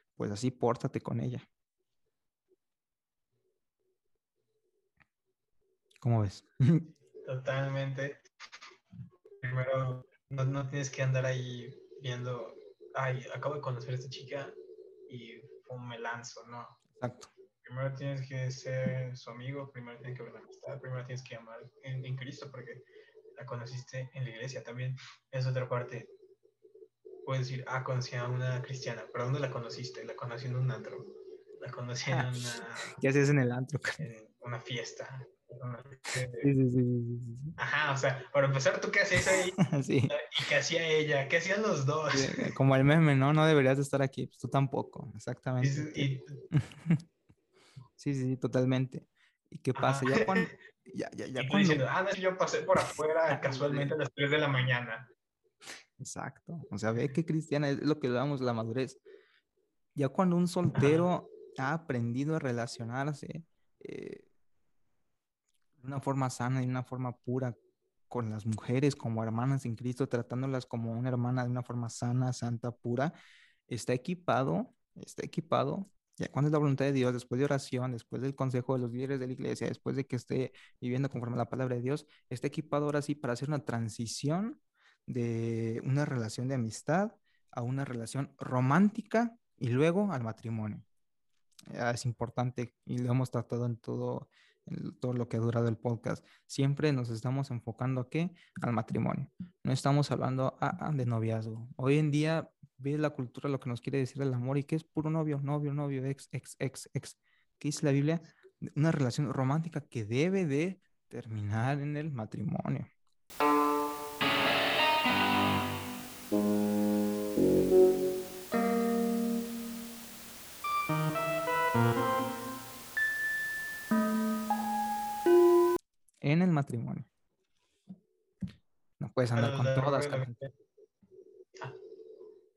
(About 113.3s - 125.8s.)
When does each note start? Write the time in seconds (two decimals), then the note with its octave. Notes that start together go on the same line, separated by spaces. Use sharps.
113.40 D3
114.22 D3 A3 C#4 G#4
114.46 A4 D5 E5 F5
114.78 D#5 A#5
115.05 G2 B3
116.32 G#2
117.36 F#1
117.71 F#3
118.52 G3 A#3 D#5
120.64 D6
120.89 D#3
121.15 E5
121.47 B4
121.74 A#2
121.97 C4
122.97 A6
123.91 A3
124.50 G#5
125.26 F4